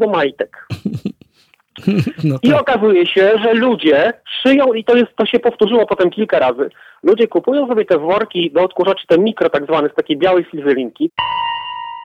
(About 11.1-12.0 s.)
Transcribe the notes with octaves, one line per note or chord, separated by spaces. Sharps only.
A#5 B5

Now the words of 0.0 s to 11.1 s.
do majtek. No tak. I okazuje się, że ludzie szyją, i to jest, to się powtórzyło potem kilka razy, ludzie kupują sobie te worki do odkurzaczy, te mikro tak zwane, z takiej białej filzelinki,